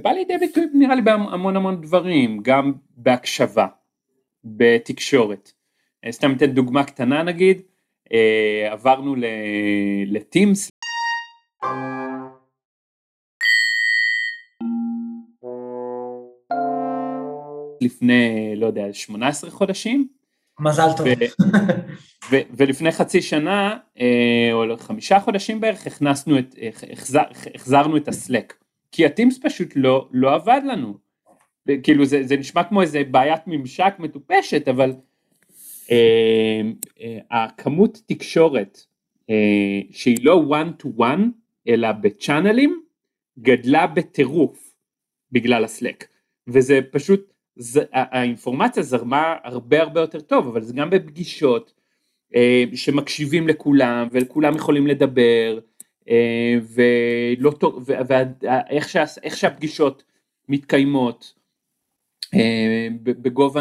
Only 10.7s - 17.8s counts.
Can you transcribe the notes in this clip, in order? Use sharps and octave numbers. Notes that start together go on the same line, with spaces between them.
A#5
C3 G4 G5 G#5 C6 D6
A#6 B6 G7
A#3
B2
D3 C4 F5